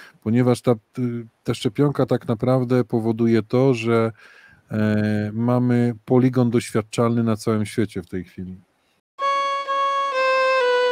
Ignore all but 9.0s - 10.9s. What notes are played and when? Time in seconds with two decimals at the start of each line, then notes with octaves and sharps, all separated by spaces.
9.20 C#5
9.68 C#5
10.13 C5
10.60 B4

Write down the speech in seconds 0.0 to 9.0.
Ponieważ ta, ta szczepionka tak naprawdę powoduje to, że e, mamy poligon doświadczalny na całym świecie w tej chwili.